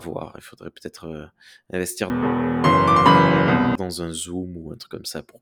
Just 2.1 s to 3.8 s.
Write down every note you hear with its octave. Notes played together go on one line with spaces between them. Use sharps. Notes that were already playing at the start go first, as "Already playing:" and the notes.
Already playing: E1 E2 B2
E1 E2 B2
F#1 F#2 E3 C6
D6
C6
F#1 F#2 E3 B5
C2 B2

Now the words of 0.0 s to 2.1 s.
voir. Il faudrait peut-être euh, investir